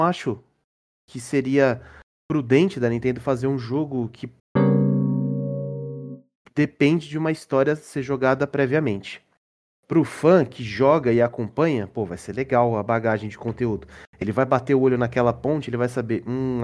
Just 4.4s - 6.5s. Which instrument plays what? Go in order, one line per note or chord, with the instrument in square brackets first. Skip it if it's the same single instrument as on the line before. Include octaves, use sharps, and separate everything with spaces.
[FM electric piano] C#3 G3 B3 C4 A#4 C#5